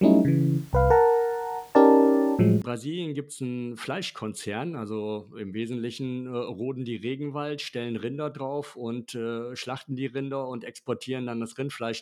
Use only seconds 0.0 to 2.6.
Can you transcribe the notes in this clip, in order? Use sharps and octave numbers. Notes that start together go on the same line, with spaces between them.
F#3 G3 A3 C#4 D#4 E4
C#3 E3
C2 B4 F5
A#4 F#5 A5 A#5
C#4 D#4 G4 A#4 D5 A5
A2 F3 F#3 G#3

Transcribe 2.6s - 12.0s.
Brasilien gibt es einen Fleischkonzern, also im Wesentlichen äh, roden die Regenwald, stellen Rinder drauf und äh, schlachten die Rinder und exportieren dann das Rindfleisch